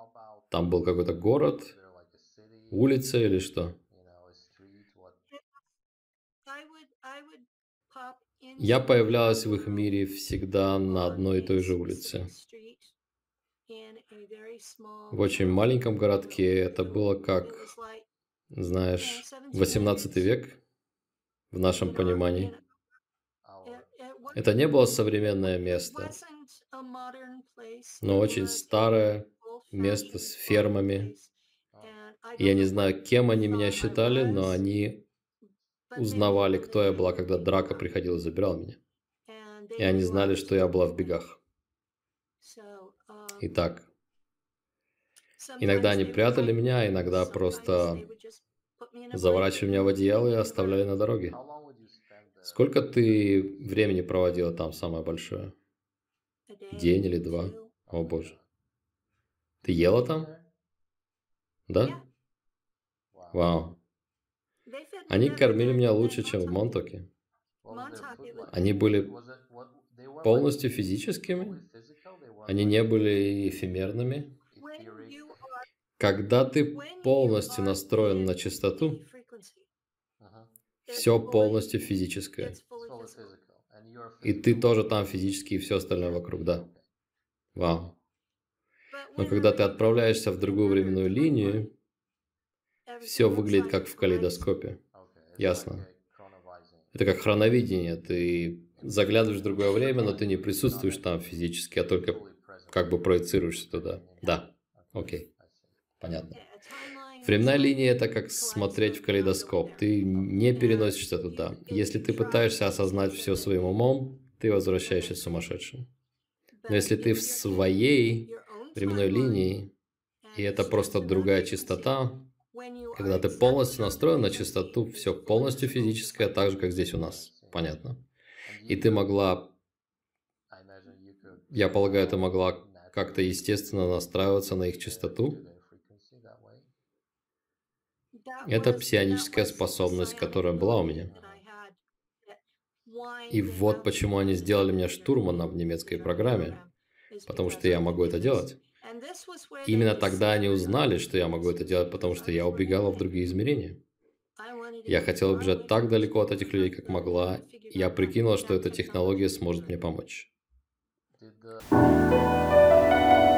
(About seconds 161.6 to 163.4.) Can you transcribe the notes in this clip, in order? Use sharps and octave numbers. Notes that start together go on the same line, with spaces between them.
E2 B2 A3 D4
B4
D5
E5
F#5
F#5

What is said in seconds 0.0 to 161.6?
Там был какой-то город, улица или что? Я появлялась в их мире всегда на одной и той же улице. В очень маленьком городке это было как, знаешь, 18 век в нашем понимании. Это не было современное место, но очень старое место с фермами. Я не знаю, кем они меня считали, но они узнавали, кто я была, когда Драка приходил и забирал меня. И они знали, что я была в бегах. Итак, иногда они прятали меня, иногда просто заворачивали меня в одеяло и оставляли на дороге. Сколько ты времени проводила там самое большое? День или два? О боже. Ты ела там? Да? Вау. Они кормили меня лучше, чем в Монтоке. Они были полностью физическими. Они не были эфемерными. Когда ты полностью настроен на чистоту, все полностью физическое. И ты тоже там физически и все остальное вокруг, да. Вау. Но когда ты отправляешься в другую временную линию, все выглядит как в калейдоскопе. Ясно. Это как хроновидение. Ты заглядываешь в другое время, но ты не присутствуешь там физически, а только как бы проецируешься туда. Да. Окей. Понятно. Временная линия– это как смотреть в калейдоскоп. Ты не переносишься туда. Если ты пытаешься осознать все своим умом, ты возвращаешься сумасшедшим. Но если ты в своей временной линии, и это просто другая частота, когда ты полностью настроен на частоту, все полностью физическое, так же, как здесь у нас. Понятно. И ты могла, я полагаю, ты могла как-то естественно настраиваться на их частоту. Это псионическая способность, которая была у меня. И вот почему они сделали меня штурманом в немецкой программе. Потому что я могу это делать. Именно тогда они узнали, что я могу это делать, потому что я убегала в другие измерения. Я хотела убежать так далеко от этих людей, как могла. Я прикинула, что эта технология сможет мне помочь.